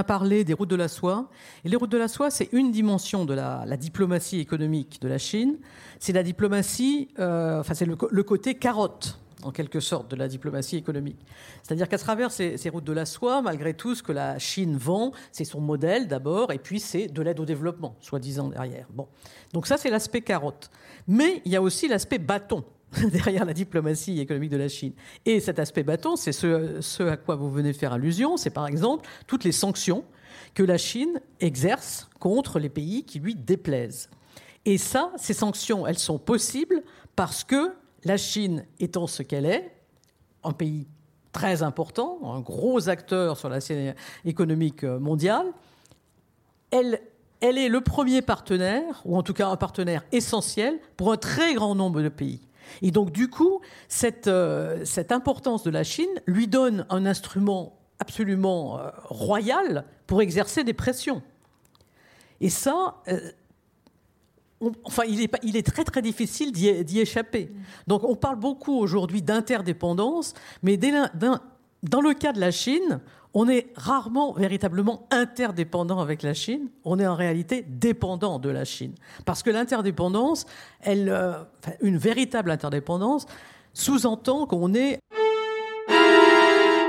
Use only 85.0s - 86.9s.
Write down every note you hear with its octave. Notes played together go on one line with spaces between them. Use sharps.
A4
E4 F4 G4 G#4 F5 A#5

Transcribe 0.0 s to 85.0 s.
parlé des routes de la soie. Et les routes de la soie, c'est une dimension de la, diplomatie économique de la Chine. C'est la diplomatie, euh, enfin, c'est le, le côté carotte en quelque sorte, de la diplomatie économique. C'est-à-dire qu'à travers ces, routes de la soie, malgré tout, ce que la Chine vend, c'est son modèle d'abord, et puis c'est de l'aide au développement, soi-disant derrière. Bon. Donc ça, c'est l'aspect carotte. Mais il y a aussi l'aspect bâton derrière la diplomatie économique de la Chine. Et cet aspect bâton, c'est ce, ce à quoi vous venez de faire allusion, c'est par exemple toutes les sanctions que la Chine exerce contre les pays qui lui déplaisent. Et ça, ces sanctions, elles sont possibles parce que la Chine étant ce qu'elle est, un pays très important, un gros acteur sur la scène économique mondiale, elle, est le premier partenaire, ou en tout cas un partenaire essentiel, pour un très grand nombre de pays. Et donc, du coup, cette, euh, importance de la Chine lui donne un instrument absolument euh, royal pour exercer des pressions. Et ça, euh, enfin, il est, très très difficile d'y échapper. Donc, on parle beaucoup aujourd'hui d'interdépendance, mais dans le cas de la Chine, on est rarement véritablement interdépendant avec la Chine. On est en réalité dépendant de la Chine, parce que l'interdépendance, elle, euh, une véritable interdépendance, sous-entend qu'on est